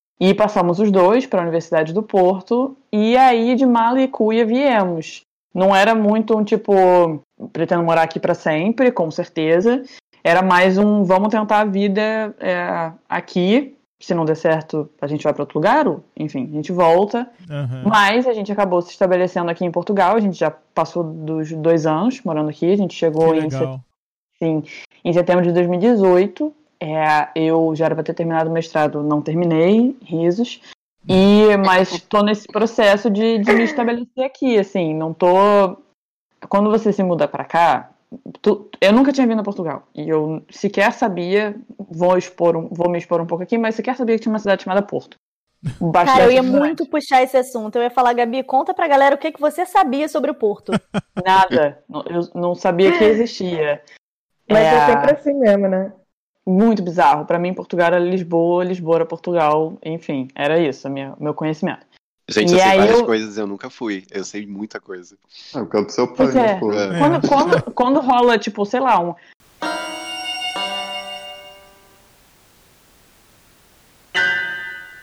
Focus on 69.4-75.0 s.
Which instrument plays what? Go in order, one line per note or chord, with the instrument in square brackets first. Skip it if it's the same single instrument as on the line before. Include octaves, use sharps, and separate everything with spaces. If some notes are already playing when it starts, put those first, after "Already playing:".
[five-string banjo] D#4 E4 F5 [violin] F#5 F7
[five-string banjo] G3
[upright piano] F#6 G6 A6 B6 F7 F#7